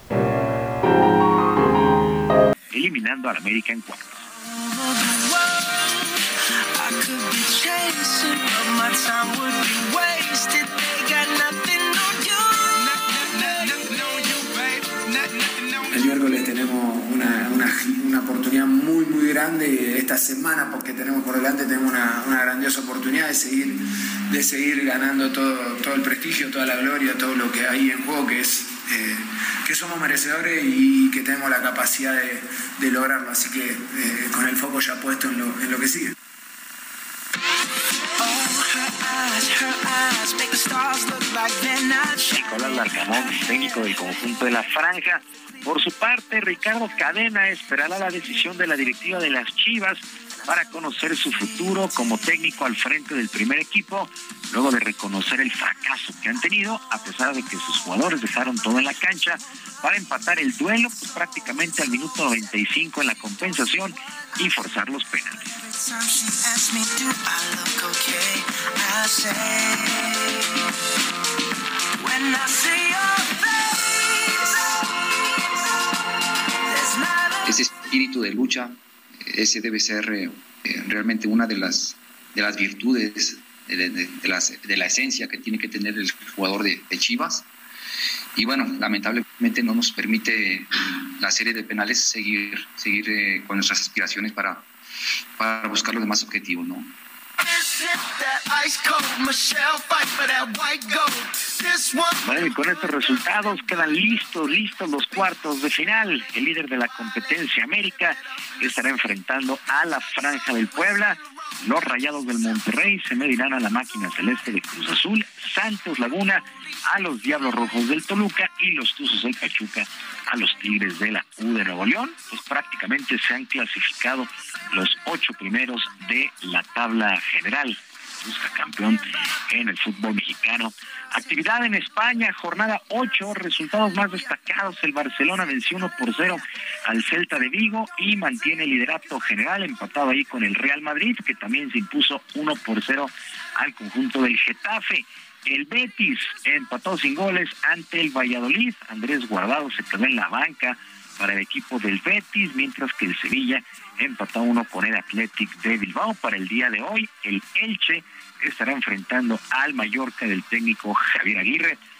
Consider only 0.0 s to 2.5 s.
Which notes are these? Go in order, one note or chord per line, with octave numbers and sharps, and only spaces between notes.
C2 A#2 G3 C#4
G#2 F3 C4 G5 A#5
G5 A#5
A#5 C#6
C#6
C6 D#6
D#2 C#3 G#3 C4 G#5 C6
G5 A#5
C#3 G#3 C5 D#5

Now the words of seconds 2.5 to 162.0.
eliminando al América en cuartos. Una, oportunidad muy, muy grande esta semana, porque tenemos por delante tenemos una, una grandiosa oportunidad de seguir, de seguir ganando todo, todo el prestigio, toda la gloria, todo lo que hay en juego, que es eh, que somos merecedores y que tenemos la capacidad de, de lograrlo. Así que eh, con el foco ya puesto en lo, en lo que sigue. Nicolás Larcamón, técnico del conjunto de la Franja, por su parte, Ricardo Cadena esperará la decisión de la directiva de las Chivas para conocer su futuro como técnico al frente del primer equipo, luego de reconocer el fracaso que han tenido, a pesar de que sus jugadores dejaron todo en la cancha para empatar el duelo pues, prácticamente al minuto 95 en la compensación y forzar los penaltis. Ese espíritu de lucha, ese debe ser eh, realmente una de las, de las virtudes, de, la esencia que tiene que tener el jugador de, Chivas. Y bueno, lamentablemente no nos permite la serie de penales seguir, seguir eh, con nuestras aspiraciones para, para buscar los demás objetivos, ¿no? Bueno, y con estos resultados quedan listos, listos los cuartos de final. El líder de la competencia, América, estará enfrentando a la Franja del Puebla. Los Rayados del Monterrey se medirán a la máquina celeste de Cruz Azul, Santos Laguna a los Diablos Rojos del Toluca y los Tuzos del Pachuca a los Tigres de la U de Nuevo León. Pues prácticamente se han clasificado los ocho primeros de la tabla general busca campeón en el fútbol mexicano. Actividad en España, jornada 8, resultados más destacados. El Barcelona venció 1 por 0 al Celta de Vigo y mantiene el liderato general, empatado ahí con el Real Madrid, que también se impuso 1 por 0 al conjunto del Getafe. El Betis empató sin goles ante el Valladolid. Andrés Guardado se quedó en la banca para el equipo del Betis, mientras que el Sevilla empató uno con el Athletic de Bilbao. Para el día de hoy, el Elche estará enfrentando al Mallorca del técnico Javier Aguirre.